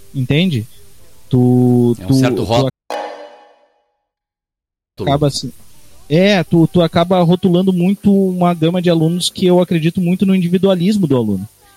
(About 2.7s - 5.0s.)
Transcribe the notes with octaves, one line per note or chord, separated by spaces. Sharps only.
D5 E5 G#5